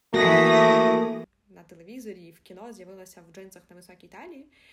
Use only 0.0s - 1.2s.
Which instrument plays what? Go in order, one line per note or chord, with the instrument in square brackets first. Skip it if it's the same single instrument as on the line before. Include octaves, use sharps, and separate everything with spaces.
[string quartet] E3 D#6 A#6 [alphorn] A3 [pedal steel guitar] A#3 F#5 G#5 [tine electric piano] F#4